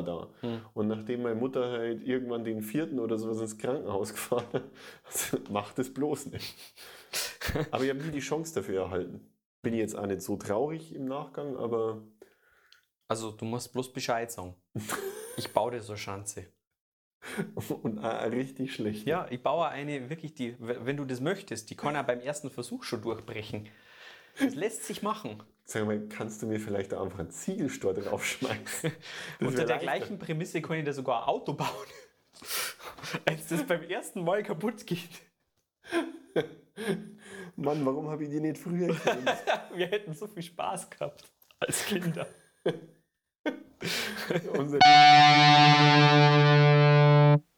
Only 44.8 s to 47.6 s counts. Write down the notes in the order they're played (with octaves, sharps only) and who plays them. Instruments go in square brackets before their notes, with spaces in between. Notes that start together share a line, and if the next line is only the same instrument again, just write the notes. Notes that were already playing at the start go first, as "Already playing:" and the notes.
[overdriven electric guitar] D3 F#5